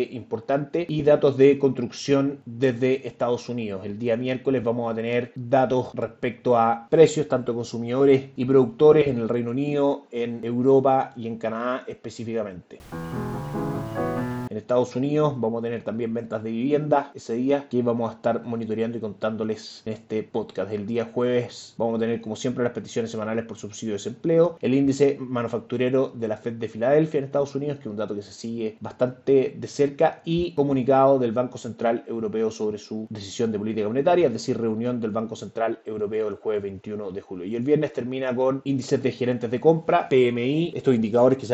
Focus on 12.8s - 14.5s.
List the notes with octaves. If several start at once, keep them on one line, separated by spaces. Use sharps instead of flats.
E2
B2 G#3
D2
C#3 E3 G#3
A2
E3 B3 F#4 C#5
B2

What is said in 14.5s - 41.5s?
En Estados Unidos vamos a tener también ventas de vivienda ese día que vamos a estar monitoreando y contándoles en este podcast. El día jueves vamos a tener como siempre las peticiones semanales por subsidio de desempleo, el índice manufacturero de la Fed de Filadelfia en Estados Unidos, que es un dato que se sigue bastante de cerca, y comunicado del Banco Central Europeo sobre su decisión de política monetaria, es decir, reunión del Banco Central Europeo el jueves 21 de julio. Y el viernes termina con índices de gerentes de compra, PMI, estos indicadores que se